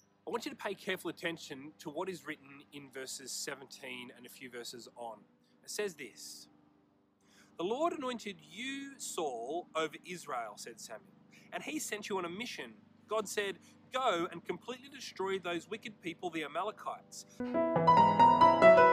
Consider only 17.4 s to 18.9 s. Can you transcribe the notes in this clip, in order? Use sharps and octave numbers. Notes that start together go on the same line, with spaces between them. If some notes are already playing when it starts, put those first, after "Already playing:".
Already playing: B3
E4
E3
B5
G#2 A#5
B3 A#5
E4 B5
F#3 E5
B4